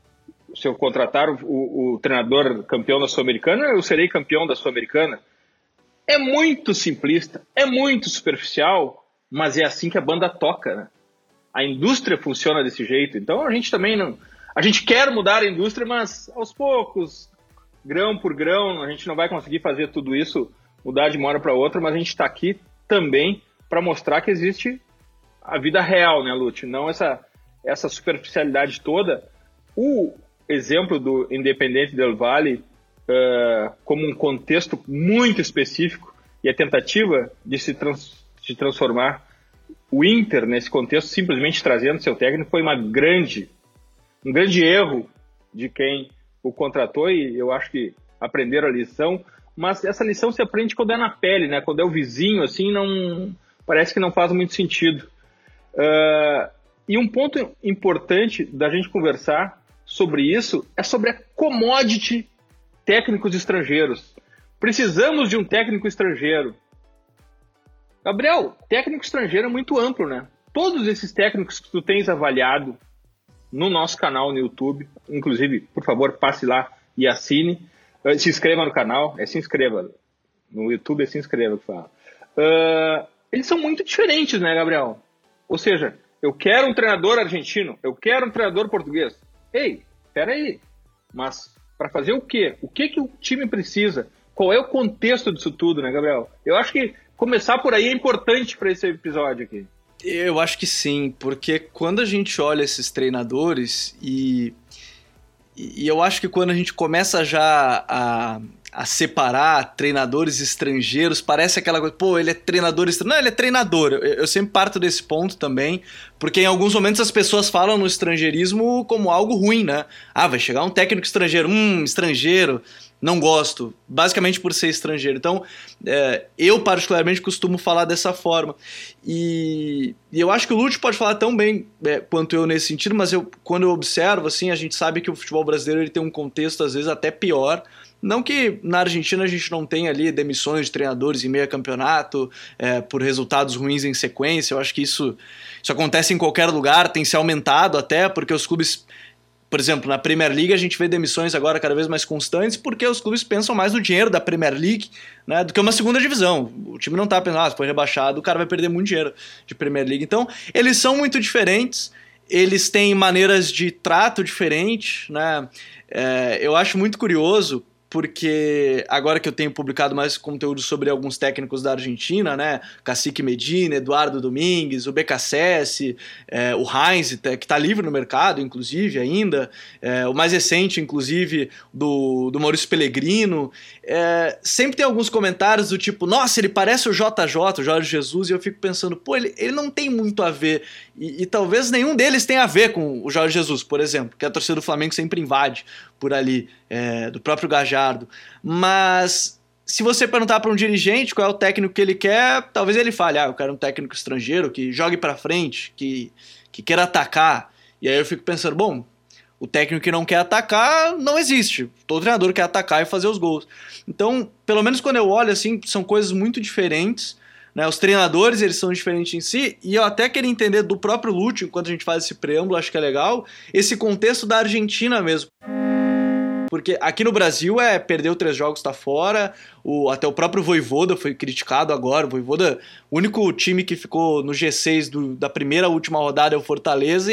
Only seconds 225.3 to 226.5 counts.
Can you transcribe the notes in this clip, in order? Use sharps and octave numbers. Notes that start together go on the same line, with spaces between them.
G#3 C4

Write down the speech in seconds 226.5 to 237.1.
porque aqui no Brasil é perdeu três jogos, tá fora, o, até o próprio Voivoda foi criticado agora, o Voivoda, o único time que ficou no G6 do, da primeira última rodada é o Fortaleza,